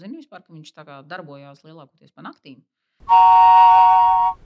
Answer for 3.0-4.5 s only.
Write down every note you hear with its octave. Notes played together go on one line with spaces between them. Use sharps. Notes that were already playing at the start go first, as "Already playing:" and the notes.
F#5 A#5 C#6